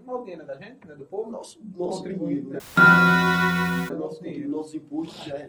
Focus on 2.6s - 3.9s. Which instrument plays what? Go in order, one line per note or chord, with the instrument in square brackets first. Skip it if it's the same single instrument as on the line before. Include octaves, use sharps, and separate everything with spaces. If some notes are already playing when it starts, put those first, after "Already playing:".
[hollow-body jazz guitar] F2 [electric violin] F#4 B4 [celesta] F6